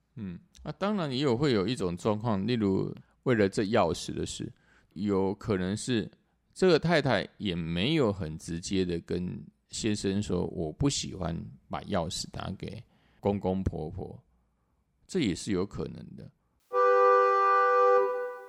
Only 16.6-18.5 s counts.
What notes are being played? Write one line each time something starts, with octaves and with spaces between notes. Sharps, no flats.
G4 B4